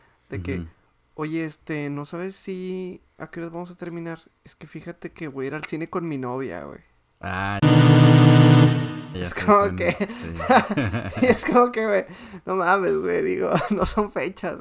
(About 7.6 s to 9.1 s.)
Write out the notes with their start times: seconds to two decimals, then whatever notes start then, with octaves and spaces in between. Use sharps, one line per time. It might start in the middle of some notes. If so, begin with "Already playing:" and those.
7.62 B2 D3 D#3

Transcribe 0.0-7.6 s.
de que. Oye, este, ¿no sabes si a qué hora vamos a terminar? Es que fíjate que voy a ir al cine con mi novia, güey. Ah,